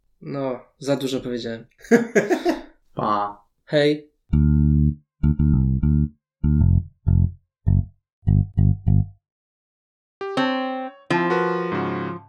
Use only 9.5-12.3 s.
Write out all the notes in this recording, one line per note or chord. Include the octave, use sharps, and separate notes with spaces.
G4
C4 C#5
F3 C4 E4
F#4 A#4 B4
G#2 C#3 F#4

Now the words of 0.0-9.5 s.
No, za dużo powiedziałem. pa. Hej.